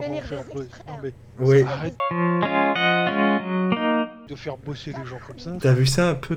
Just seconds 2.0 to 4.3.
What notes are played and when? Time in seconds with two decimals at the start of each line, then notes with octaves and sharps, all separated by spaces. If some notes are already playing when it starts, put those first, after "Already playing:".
Already playing: C#5 F5
2.11 F3
2.43 G#3 C#4 F4
2.75 F3 D#5 F#5
3.07 G#3 C#4 F4
3.40 F#3
3.72 A#3 D#4